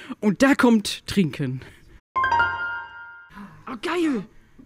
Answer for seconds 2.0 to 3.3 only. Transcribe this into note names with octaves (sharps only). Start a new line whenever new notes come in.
C6
G6
A#5
F6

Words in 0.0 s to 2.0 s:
Und da kommt Trinken.